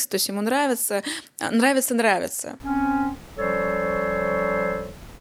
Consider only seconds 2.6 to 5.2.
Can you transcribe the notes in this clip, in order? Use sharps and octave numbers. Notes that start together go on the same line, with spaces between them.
C4 C#4
F3 G3 C#4 A4 C5 C#5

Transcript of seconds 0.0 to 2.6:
то есть ему нравится, нравится, нравится.